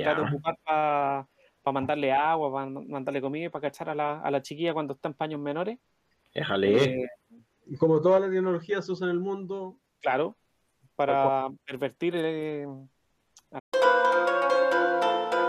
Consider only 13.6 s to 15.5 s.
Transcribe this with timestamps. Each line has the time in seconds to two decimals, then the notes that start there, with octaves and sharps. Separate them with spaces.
13.73 C5
13.82 A#3 B4
14.05 C5
14.12 F3
14.27 C#5
14.42 C#4
14.50 C5
14.71 F3 B4
15.01 A#3 A4
15.32 F3 B4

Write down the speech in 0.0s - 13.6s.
trata de ocupar para mandarle agua, para mandarle comida y para cachar a la, a la chiquilla cuando está en paños menores. Déjale. Eh, como toda la tecnología se usa en el mundo, Claro, para pervertir eh, a